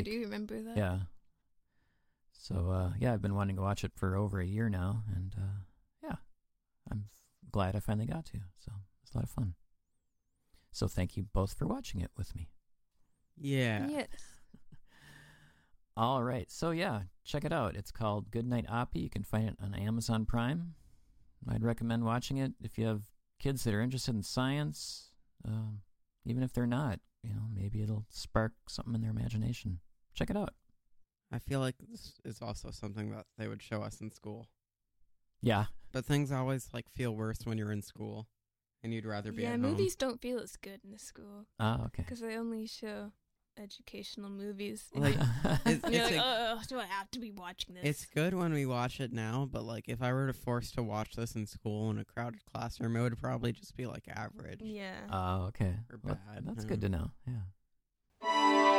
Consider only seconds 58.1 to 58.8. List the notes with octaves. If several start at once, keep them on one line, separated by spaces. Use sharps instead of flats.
A3 D4 G4 B5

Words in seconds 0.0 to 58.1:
do remember that. Yeah. So uh, yeah, I've been wanting to watch it for over a year now, and uh, yeah, I'm glad I finally got to. So it's a lot of fun. So thank you both for watching it with me. Yeah. Yes. All right, so yeah, check it out. It's called Goodnight Oppy. You can find it on Amazon Prime. I'd recommend watching it if you have kids that are interested in science, um, even if they're not. You know, maybe it'll spark something in their imagination. Check it out. I feel like this is also something that they would show us in school. Yeah, But things always like feel worse when you're in school, and you'd rather be Yeah, at movies don't feel as good in the school ah, okay. because they only show educational movies. Like it's, And you're it's like, a- oh, do I have to be watching this? It's good when we watch it now, but like if I were to force to watch this in school in a crowded classroom, it would probably just be like average. yeah. Oh, okay. Or Well, bad, that's yeah. good to know. Yeah.